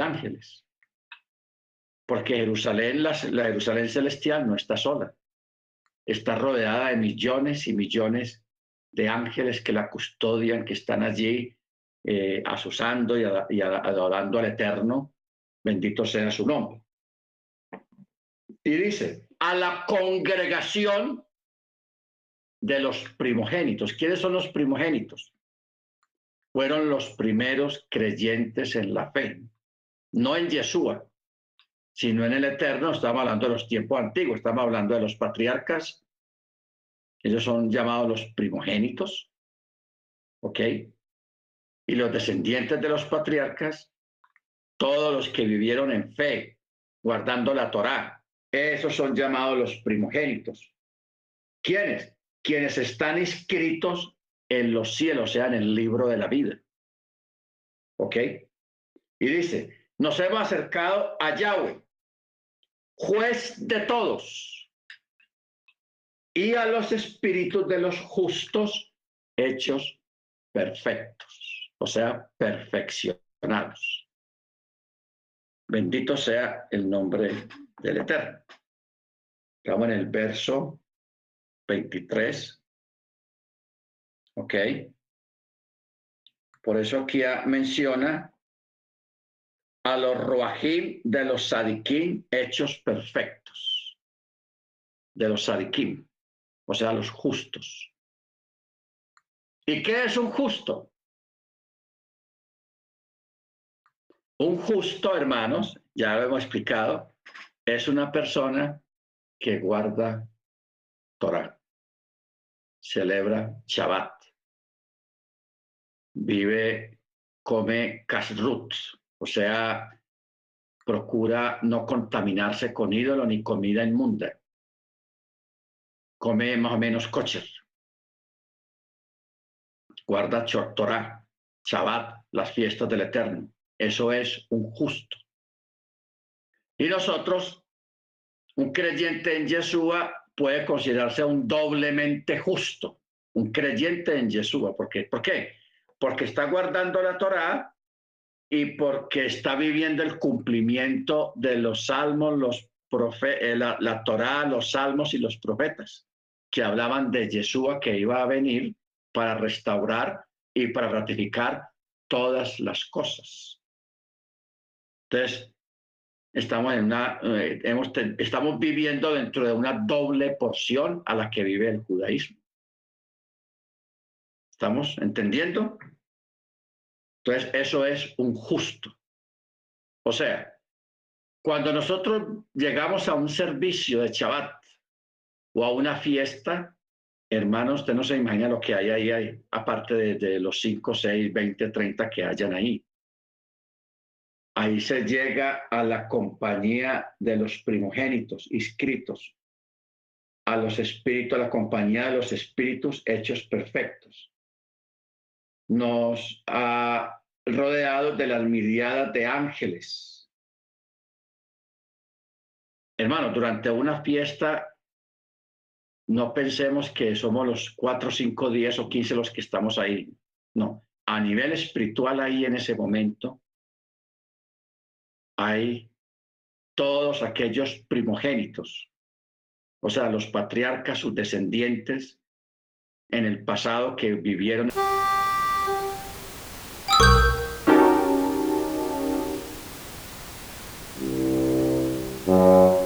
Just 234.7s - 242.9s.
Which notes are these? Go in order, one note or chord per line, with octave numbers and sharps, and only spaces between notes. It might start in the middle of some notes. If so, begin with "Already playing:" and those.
G4
G5 D#6 E6
B1 A#4 C#6 F#6 G6
C#4 D#4 F#4 G4 A#4 A5
C2
F#2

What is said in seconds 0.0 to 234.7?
ángeles, porque Jerusalén, la Jerusalén celestial no está sola está rodeada de millones y millones de ángeles que la custodian, que están allí eh, asusando y, y adorando al Eterno. Bendito sea su nombre. Y dice, a la congregación de los primogénitos. ¿Quiénes son los primogénitos? Fueron los primeros creyentes en la fe, no en Yeshua, sino en el eterno, estamos hablando de los tiempos antiguos, estamos hablando de los patriarcas, ellos son llamados los primogénitos, ¿ok? Y los descendientes de los patriarcas, todos los que vivieron en fe, guardando la Torá, esos son llamados los primogénitos. ¿Quiénes? Quienes están inscritos en los cielos, o sea, en el libro de la vida. ¿Ok? Y dice, nos hemos acercado a Yahweh, juez de todos, y a los espíritus de los justos hechos perfectos, o sea, perfeccionados. Bendito sea el nombre del Eterno. Estamos en el verso 23. ¿Ok? Por eso aquí menciona a los roajim de los sadiquim hechos perfectos, de los sadiquim, o sea, los justos. ¿Y qué es un justo? Un justo, hermanos, ya lo hemos explicado, es una persona que guarda Torah, celebra Shabbat, vive, come kashrut, o sea, procura no contaminarse con ídolo ni comida inmunda. Come más o menos kosher. Guarda Torah, Shabbat, las fiestas del Eterno. Eso es un justo. Y nosotros, un creyente en Yeshua puede considerarse un doblemente justo, un creyente en Yeshua. ¿Por qué? ¿Por qué? Porque está guardando la Torá y porque está viviendo el cumplimiento de los salmos, los eh, la, la Torá, los salmos y los profetas, que hablaban de Yeshua que iba a venir para restaurar y para ratificar todas las cosas. Entonces, estamos, en una, eh, hemos, estamos viviendo dentro de una doble porción a la que vive el judaísmo. ¿Estamos entendiendo? Entonces, eso es un justo. O sea, cuando nosotros llegamos a un servicio de Shabbat o a una fiesta, hermanos, usted no se imagina lo que hay ahí, aparte de, los 5, 6, 20, 30 que hayan ahí. Ahí se llega a la compañía de los primogénitos inscritos, a los espíritus, a la compañía de los espíritus hechos perfectos. Nos ha rodeado de las miriadas de ángeles. Hermano, durante una fiesta no pensemos que somos los cuatro, cinco, diez o quince los que estamos ahí. No, a nivel espiritual ahí en ese momento hay todos aquellos primogénitos, o sea, los patriarcas, sus descendientes en el pasado que vivieron